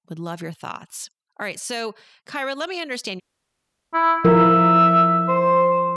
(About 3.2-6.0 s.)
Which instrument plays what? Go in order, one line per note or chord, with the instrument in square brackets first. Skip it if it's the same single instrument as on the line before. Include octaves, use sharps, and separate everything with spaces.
[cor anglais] E4
[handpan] F3 E4 A#4 [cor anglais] E5
[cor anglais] C5